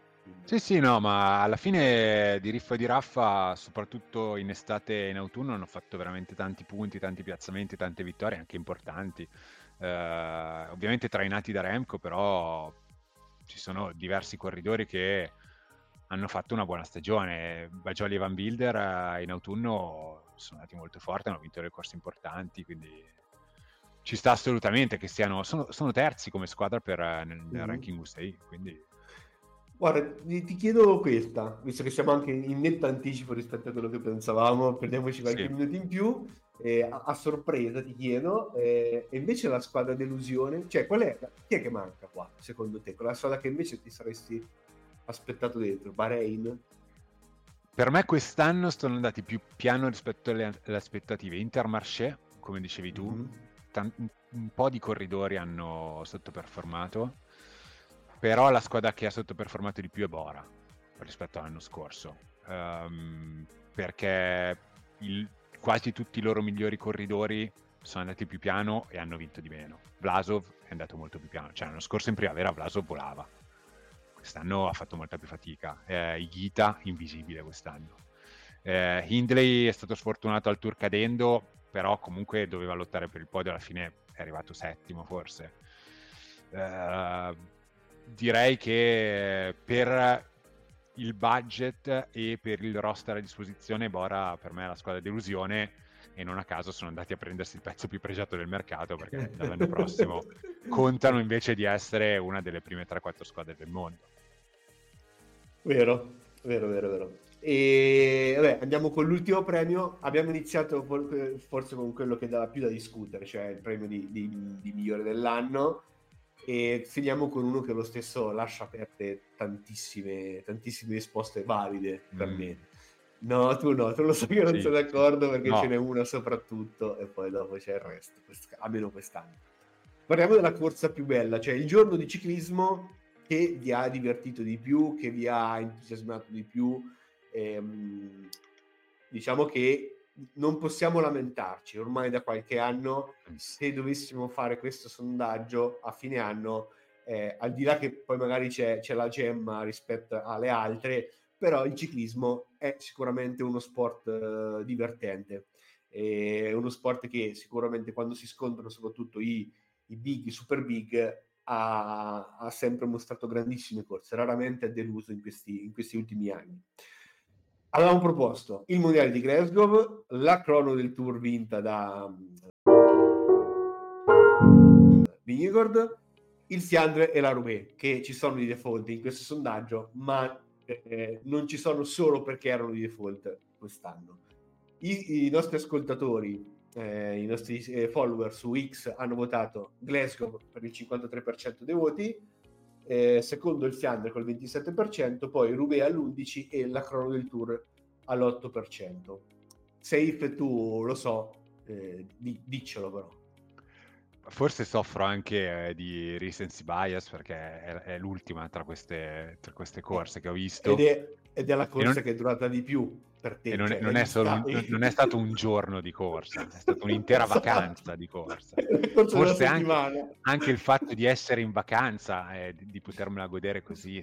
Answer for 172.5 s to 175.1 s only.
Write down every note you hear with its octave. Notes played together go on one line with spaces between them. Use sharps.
E4 F#4 G4 A#4 D5
A#4
F#4
G#4 A#4 C6 F6
D#1 F#2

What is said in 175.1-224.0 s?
Vingegaard, il Fiandre e la Roubaix, che ci sono di default in questo sondaggio, ma eh, non ci sono solo perché erano di default quest'anno. I, i nostri ascoltatori, eh, i nostri eh, follower su X hanno votato Glasgow per il 53% dei voti, eh, secondo il Fiandre col 27%, poi Roubaix all'11% e la crono del tour all'8%. Safe tu lo so, eh, di, diccelo però. Forse soffro anche eh, di recency bias perché è, è l'ultima tra queste, tra queste, corse che ho visto. Ed è, ed è la corsa non, che è durata di più per te. Non, cioè, è, non, è solo, non, è stato un giorno di corsa, è stata un'intera esatto. vacanza di corsa. Forse anche, anche, il fatto di essere in vacanza e di, di potermela godere così,